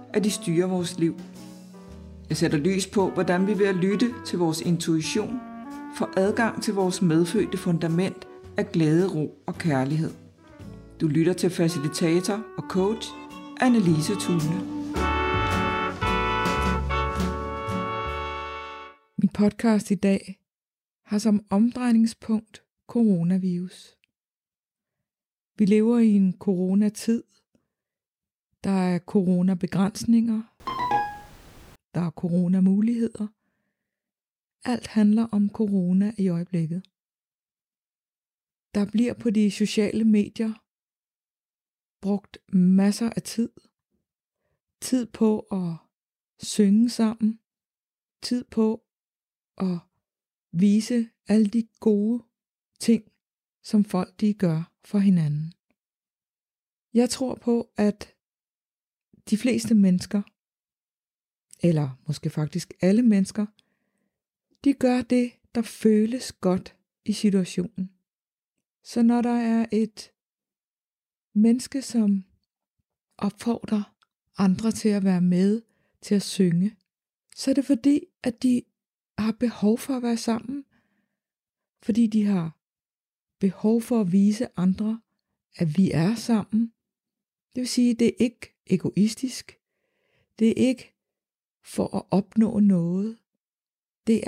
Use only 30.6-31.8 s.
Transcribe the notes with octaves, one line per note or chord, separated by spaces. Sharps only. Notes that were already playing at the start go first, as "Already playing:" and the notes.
C6
B5
G#5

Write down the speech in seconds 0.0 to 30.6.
at de styrer vores liv. Jeg sætter lys på, hvordan vi ved at lytte til vores intuition får adgang til vores medfødte fundament af glæde, ro og kærlighed. Du lytter til facilitator og coach Annelise Thune. Min podcast i dag har som omdrejningspunkt coronavirus. Vi lever i en coronatid. Der er coronabegrænsninger,